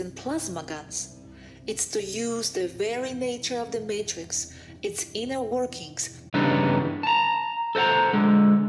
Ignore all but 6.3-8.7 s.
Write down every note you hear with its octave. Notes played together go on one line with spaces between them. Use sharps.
G2 C#3 E3 B3 D4 D#4
A5 A#5
A4 C5 D#5 F#5 A#5
D3 G#3